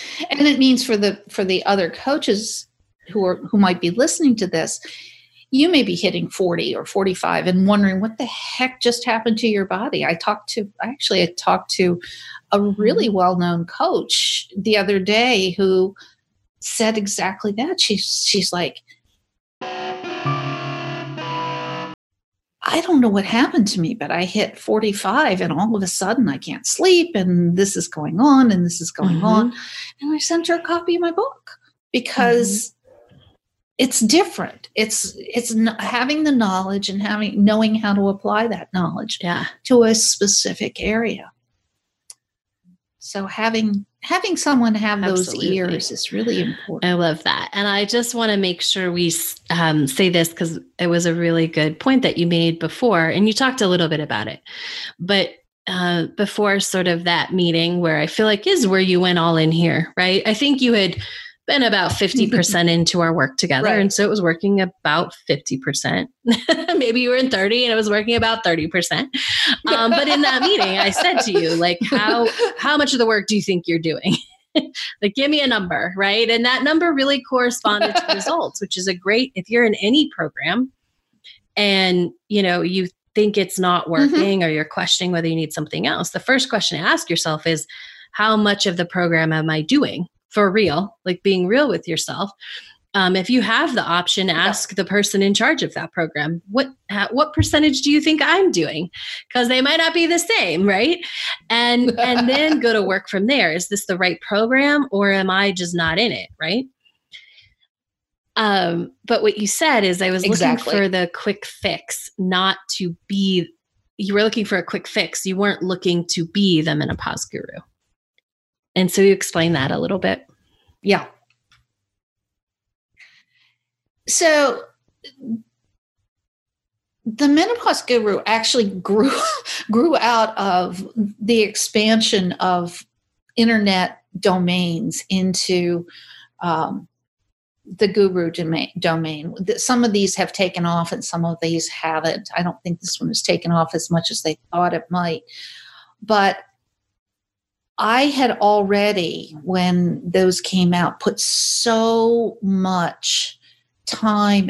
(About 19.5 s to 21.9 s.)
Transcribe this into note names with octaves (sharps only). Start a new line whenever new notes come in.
F#4 C5
D#4 F4
C#3 D6
D#4 B4